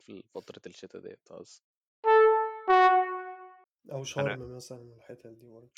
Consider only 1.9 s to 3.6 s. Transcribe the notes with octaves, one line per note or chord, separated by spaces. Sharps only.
A4
F#4